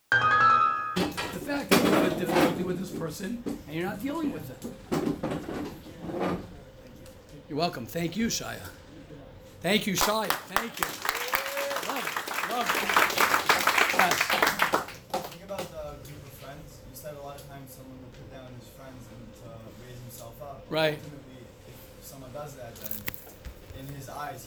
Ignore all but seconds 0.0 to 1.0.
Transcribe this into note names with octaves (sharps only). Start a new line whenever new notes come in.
G6
D#6
G#6
E6
D#6